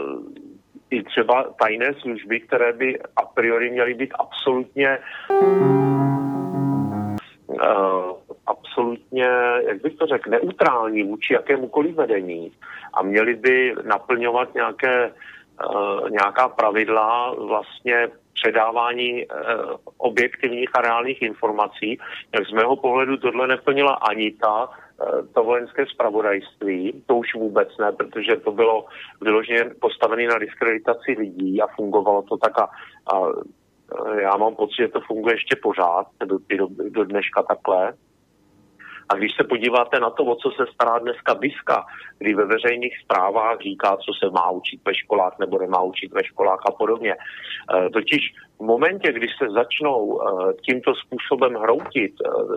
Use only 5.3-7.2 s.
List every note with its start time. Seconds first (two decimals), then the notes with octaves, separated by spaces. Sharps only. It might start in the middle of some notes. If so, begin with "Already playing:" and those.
Already playing: G4
5.41 F#3
5.60 C#3
5.79 C#3
5.97 C#3
6.16 C#3
6.34 F#3
6.53 C#3
6.72 G#2
6.92 G#2